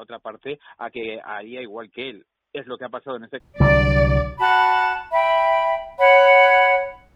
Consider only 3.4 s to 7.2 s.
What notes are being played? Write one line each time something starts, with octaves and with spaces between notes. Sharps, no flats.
C2 D3 F#3 D5
F#4 A5 B5
E5 G5 B5
C#5 F#5 B5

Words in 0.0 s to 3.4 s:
otra parte a que haría igual que él es lo que ha pasado en este